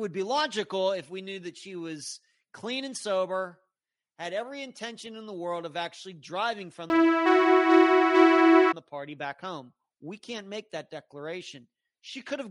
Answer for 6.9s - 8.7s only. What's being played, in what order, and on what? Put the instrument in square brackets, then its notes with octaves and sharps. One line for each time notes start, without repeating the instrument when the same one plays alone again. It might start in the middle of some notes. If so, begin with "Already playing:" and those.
Already playing: [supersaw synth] E4
F#4
F#4
E4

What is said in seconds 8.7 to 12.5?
the party back home. We can't make that declaration. She could have